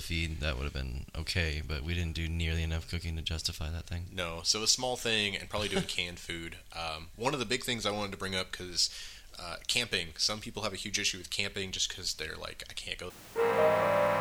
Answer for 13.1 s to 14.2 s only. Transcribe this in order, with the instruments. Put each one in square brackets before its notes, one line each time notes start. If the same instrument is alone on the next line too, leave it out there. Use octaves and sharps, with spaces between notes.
[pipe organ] G#2 E3 G3 C4 [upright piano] A#4
[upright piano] D#5
D5